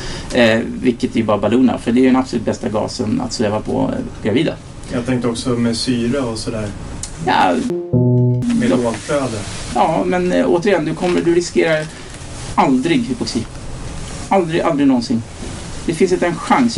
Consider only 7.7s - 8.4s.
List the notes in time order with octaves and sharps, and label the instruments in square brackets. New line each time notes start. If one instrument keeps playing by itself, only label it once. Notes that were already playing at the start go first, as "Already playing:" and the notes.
Already playing: [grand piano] F3
B2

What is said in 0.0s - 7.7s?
Eh, vilket är ju bara balloner, för det är ju den absolut bästa gasen att sväva på eh, gravida. Jag tänkte också med syra och sådär, Ja,